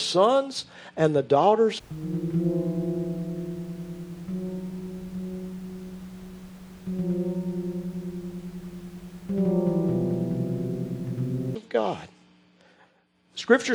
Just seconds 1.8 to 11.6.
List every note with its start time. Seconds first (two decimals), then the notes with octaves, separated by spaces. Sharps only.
1.91 D#3
2.03 F3
2.13 E3
2.30 E3
2.34 F3
4.28 F#3
5.15 F#3
6.87 F#3
6.99 F3
7.10 F#3
9.29 G3
9.38 F#3
9.45 F3
9.67 E3
9.89 B2
10.11 B2
10.31 C3
11.07 B2
11.18 C3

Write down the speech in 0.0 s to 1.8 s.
sons and the daughters